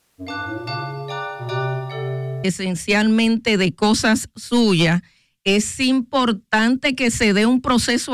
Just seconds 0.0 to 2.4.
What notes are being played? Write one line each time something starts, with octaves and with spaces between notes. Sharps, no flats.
F#2
G2 F5 A5 D6 F#6
G#2
A2
A#2
C#3 F5 A5 D6 F#6
D5 G5 A#5 D6 F#6
B2
C3 D5 G5 A#5 D6 F#6
C3 A4 D5 F#5